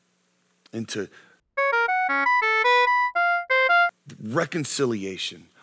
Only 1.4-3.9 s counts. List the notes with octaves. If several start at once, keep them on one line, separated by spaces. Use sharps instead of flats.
C#5
A#4
F#5
C#4
B5
A4
B4
B5
F5
C5
F5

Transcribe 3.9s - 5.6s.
reconciliation